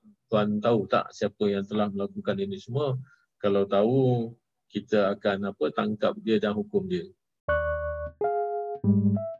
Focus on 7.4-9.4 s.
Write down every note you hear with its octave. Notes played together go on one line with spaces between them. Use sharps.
D#2 D5 C#6 F#6
G#4 F5
G#2 G3 G#3
E5